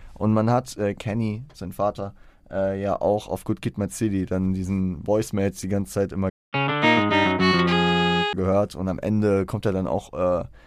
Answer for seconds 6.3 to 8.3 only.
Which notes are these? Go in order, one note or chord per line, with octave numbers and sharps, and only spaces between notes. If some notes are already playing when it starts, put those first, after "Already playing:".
C#3 C#4
D3 D4
A#2 A#3 D#4
G#2 G#3
G2 G3 D#4
F#2 F#3
F#2 F#3 F#4
F2 F3
G#4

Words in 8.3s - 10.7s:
gehört und am Ende kommt er dann auch, äh,